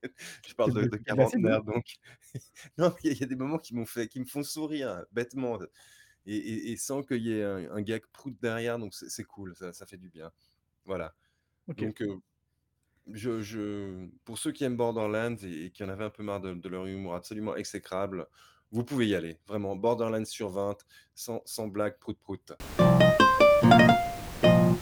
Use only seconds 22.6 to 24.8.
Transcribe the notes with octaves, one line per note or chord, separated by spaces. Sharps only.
C2 A#2 F3 D5
D#5
C5
D5
C2 A#2 F3
F5
D#5
F5
C2 A#2 F3 D#5